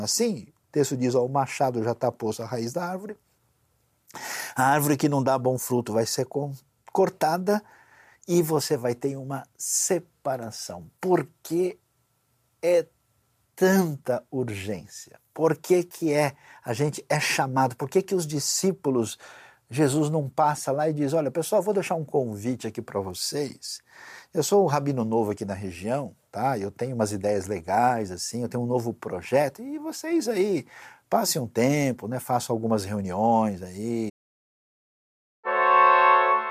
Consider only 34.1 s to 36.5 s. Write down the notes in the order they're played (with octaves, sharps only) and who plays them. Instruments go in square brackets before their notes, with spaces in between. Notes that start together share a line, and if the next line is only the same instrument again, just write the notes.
[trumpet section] A3 F#4 A4 C5 C#5 C#6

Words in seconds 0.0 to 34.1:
assim, o texto diz: ó, o machado já está posto à raiz da árvore, a árvore que não dá bom fruto vai ser cortada e você vai ter uma separação. Por que é tanta urgência? Por que, que é a gente é chamado? Por que, que os discípulos Jesus não passa lá e diz: Olha, pessoal, vou deixar um convite aqui para vocês. Eu sou o rabino novo aqui na região, tá? Eu tenho umas ideias legais, assim, eu tenho um novo projeto, e vocês aí passem um tempo, né? Façam algumas reuniões aí